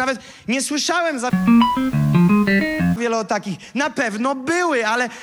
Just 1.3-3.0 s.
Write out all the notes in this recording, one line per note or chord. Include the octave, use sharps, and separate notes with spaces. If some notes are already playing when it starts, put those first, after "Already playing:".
F#3
A#3
B5
C4
D2
F3
G#3
G3
D#4
F2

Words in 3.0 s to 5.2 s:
wiele o takich. Na pewno były, ale,